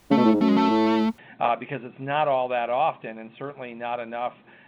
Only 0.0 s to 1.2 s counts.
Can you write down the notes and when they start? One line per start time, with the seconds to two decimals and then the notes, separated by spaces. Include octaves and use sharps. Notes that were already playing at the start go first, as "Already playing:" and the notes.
0.10 C#3 A3
0.17 B2
0.25 A2
0.33 G#2
0.41 F#2 A3
0.49 G#3
0.57 A3
0.70 A2